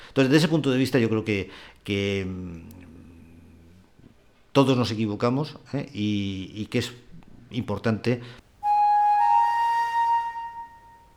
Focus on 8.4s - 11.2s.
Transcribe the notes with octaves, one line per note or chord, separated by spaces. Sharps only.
G#5
A#5